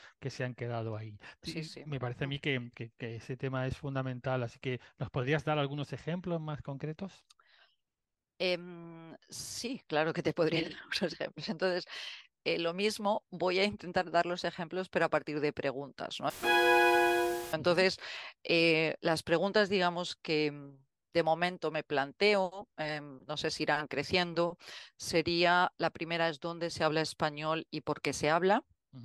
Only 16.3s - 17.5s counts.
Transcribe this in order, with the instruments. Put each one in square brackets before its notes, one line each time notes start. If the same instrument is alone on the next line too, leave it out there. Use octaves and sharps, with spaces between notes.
[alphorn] F4 [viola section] B4 G#5